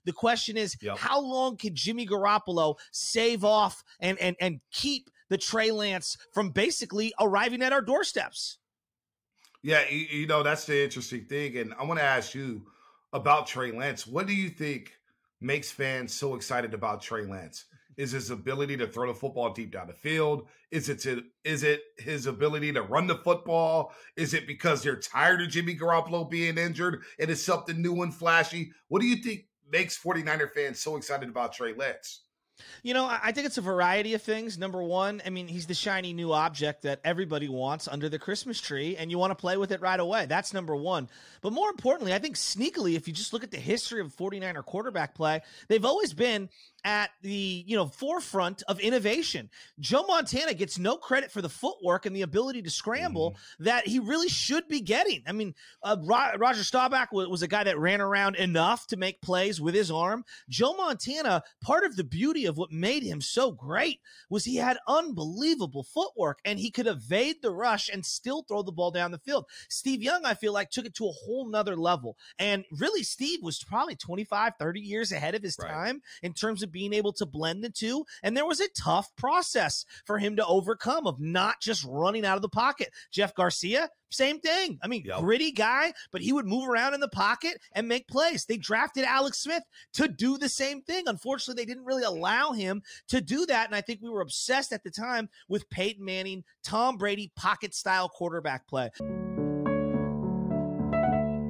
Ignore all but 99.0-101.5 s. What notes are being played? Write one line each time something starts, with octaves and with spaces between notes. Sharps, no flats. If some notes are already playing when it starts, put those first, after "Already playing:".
Already playing: D2 C#5
F#3
D3
D2 C#5
D2
F#3
D3 E5
D2
E5
D2 F#5
E5